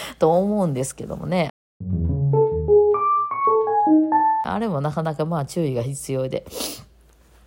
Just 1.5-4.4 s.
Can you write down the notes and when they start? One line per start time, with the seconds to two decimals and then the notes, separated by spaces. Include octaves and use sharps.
1.80 F#2
1.93 E2
2.09 C#3
2.33 A4
2.52 D#2
2.68 G#4
2.94 D6
3.31 C#6
3.47 A4
3.67 G#5
3.87 D#4
4.12 A5